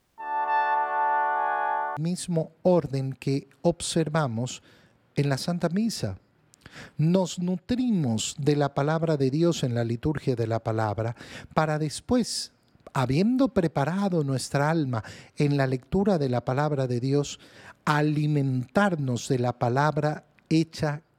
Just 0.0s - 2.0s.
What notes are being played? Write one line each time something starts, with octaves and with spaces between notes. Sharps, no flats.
A3 D4 F#4 A5
A5
A5
G#5